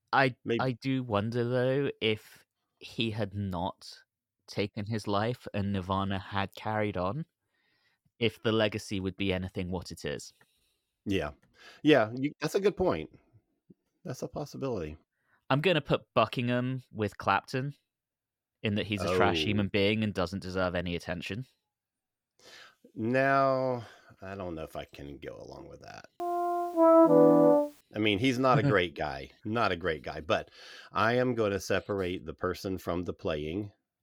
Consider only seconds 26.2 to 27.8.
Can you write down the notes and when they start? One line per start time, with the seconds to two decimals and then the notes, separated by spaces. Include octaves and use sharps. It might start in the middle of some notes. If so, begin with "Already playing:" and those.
Already playing: F4
26.75 E4
27.06 E3 B3 D4